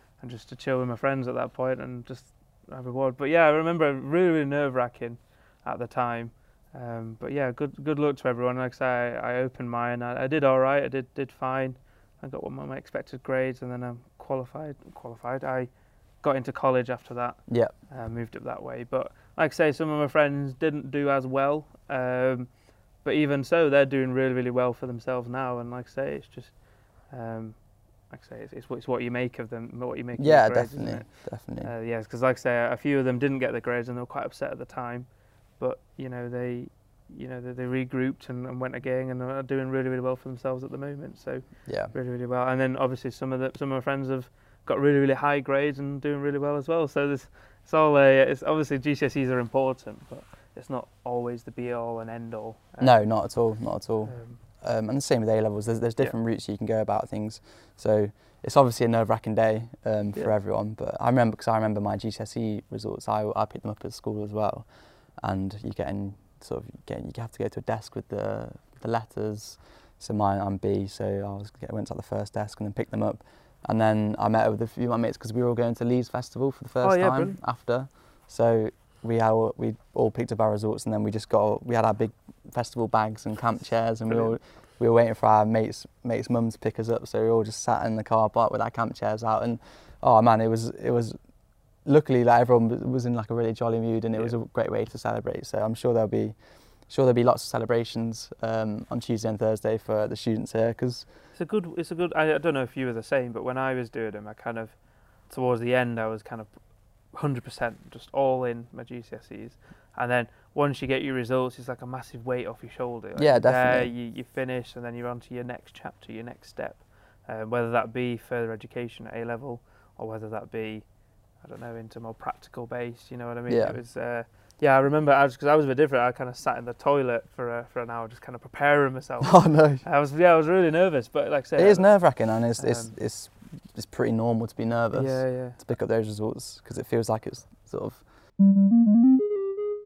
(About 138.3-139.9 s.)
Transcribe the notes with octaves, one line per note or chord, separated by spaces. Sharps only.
G3
G3
A#3
G#3
A#3
C4
G#4
G#4
G4
G#4